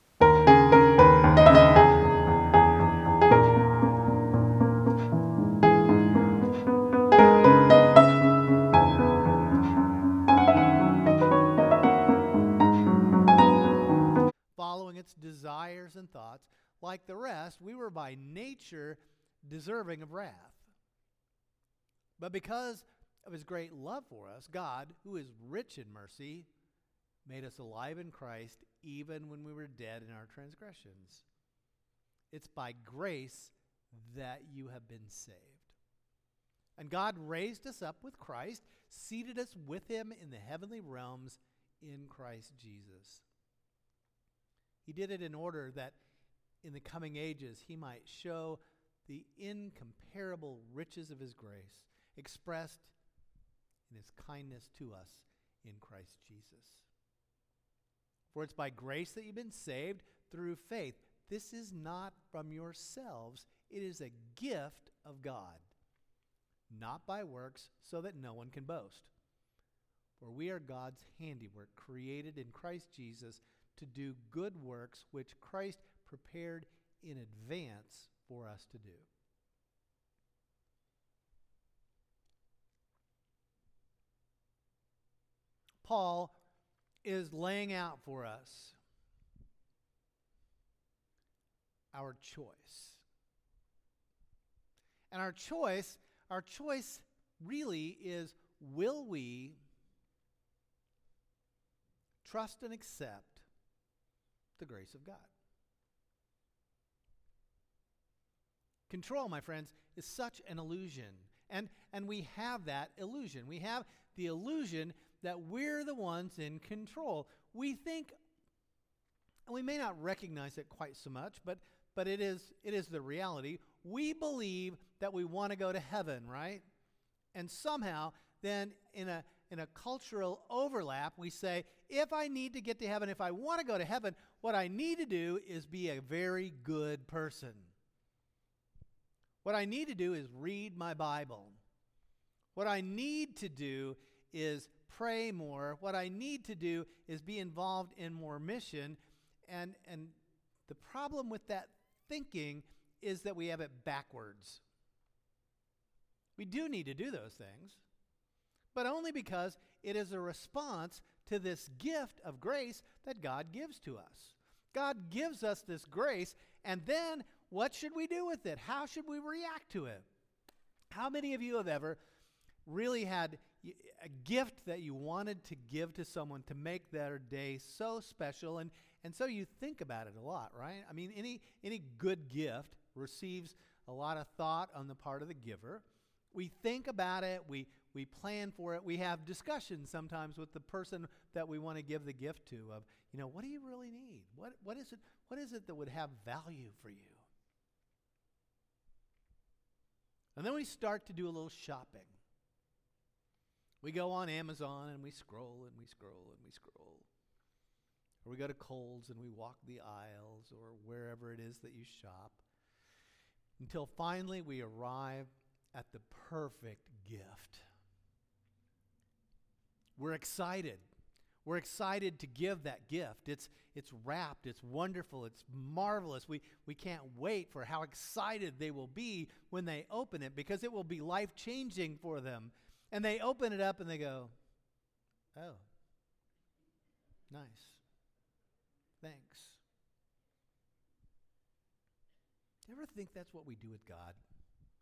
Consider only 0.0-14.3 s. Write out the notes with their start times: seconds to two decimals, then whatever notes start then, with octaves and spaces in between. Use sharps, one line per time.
0.20 D#2 A#4
0.46 C#3 G#4
0.72 C#3 A#4
0.98 D#2 B4
1.24 D#2
1.37 D#5
1.46 E5
1.50 C#3 D#5
1.75 E2 G#4
2.02 E2
2.27 E2
2.54 E2 G#4
2.80 E2
3.06 E2
3.21 G#4
3.31 A#2 A#4
3.56 A#3
3.82 A#3
4.08 A#2
4.34 A#2
4.61 A#3
4.86 A#3
5.12 E3
5.38 G#2
5.63 E3 G#4
5.89 G#2
6.15 A#3
6.41 B3
6.67 B3
6.93 B3
7.12 G#4
7.18 G#3 A#4
7.44 C#3 B4
7.69 B3 D#5
7.95 C#3 E5
8.21 C#3
8.47 C#3
8.73 E2 G#5
8.99 B3
9.26 E2
9.51 F#2
9.76 F#2
10.02 F#2
10.28 F#2 G#5
10.37 F#5
10.48 E5
10.54 D#3 F#5
10.80 F#3
11.06 D#3 D#5
11.21 B4
11.31 D#3 C#5
11.57 A#3 D#5
11.71 E5
11.83 A#3 F#5
12.08 A#3
12.34 G#2
12.60 G#2 A#5
12.87 F#3
13.12 F#3
13.28 G#5
13.38 B3 A#5
13.64 B3
13.89 D#3
14.16 B3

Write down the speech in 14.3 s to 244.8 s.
following its desires and thoughts. Like the rest, we were by nature deserving of wrath. But because of his great love for us, God, who is rich in mercy, made us alive in Christ even when we were dead in our transgressions. It's by grace that you have been saved. And God raised us up with Christ, seated us with him in the heavenly realms in Christ Jesus. He did it in order that in the coming ages he might show the incomparable riches of his grace expressed in his kindness to us in Christ Jesus. For it's by grace that you've been saved through faith. This is not from yourselves, it is a gift of God, not by works, so that no one can boast. For we are God's handiwork, created in Christ Jesus to do good works which Christ prepared in advance for us to do. Paul is laying out for us our choice. And our choice, our choice really is will we trust and accept the grace of God? Control, my friends, is such an illusion. And, and we have that illusion. We have the illusion that we're the ones in control. We think, and we may not recognize it quite so much, but, but it, is, it is the reality. We believe that we want to go to heaven, right? And somehow, then in a, in a cultural overlap, we say, if I need to get to heaven, if I want to go to heaven, what I need to do is be a very good person. What I need to do is read my Bible. What I need to do is pray more. What I need to do is be involved in more mission. And, and the problem with that thinking is that we have it backwards. We do need to do those things, but only because it is a response to this gift of grace that God gives to us. God gives us this grace, and then what should we do with it? How should we react to it? How many of you have ever really had a gift that you wanted to give to someone to make their day so special and and so you think about it a lot right i mean any any good gift receives a lot of thought on the part of the giver. We think about it we we plan for it we have discussions sometimes with the person that we want to give the gift to of you know what do you really need? What what is it what is it that would have value for you? And then we start to do a little shopping. We go on Amazon and we scroll and we scroll and we scroll. Or we go to Kohl's and we walk the aisles or wherever it is that you shop until finally we arrive at the perfect gift. We're excited. We're excited to give that gift. It's, it's wrapped, it's wonderful, it's marvelous. We, we can't wait for how excited they will be when they open it because it will be life changing for them. And they open it up and they go, Oh, nice. Thanks. Ever think that's what we do with God?